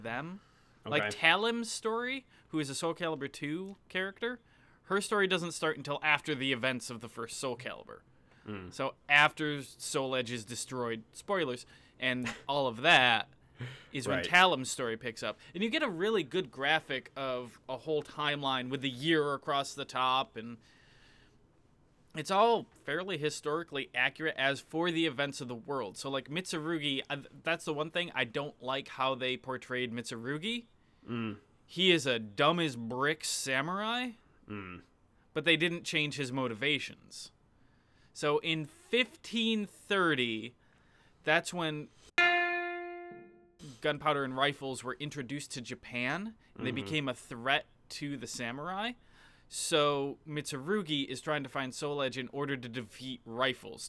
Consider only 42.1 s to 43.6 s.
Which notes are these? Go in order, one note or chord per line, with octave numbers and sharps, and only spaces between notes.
F4